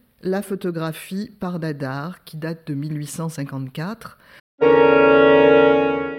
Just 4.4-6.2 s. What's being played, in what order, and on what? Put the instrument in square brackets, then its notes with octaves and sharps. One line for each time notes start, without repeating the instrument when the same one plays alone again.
[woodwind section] E2 D3 [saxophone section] C#4 [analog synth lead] A#4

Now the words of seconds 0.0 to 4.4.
la photographie par Dadar qui date de 1854,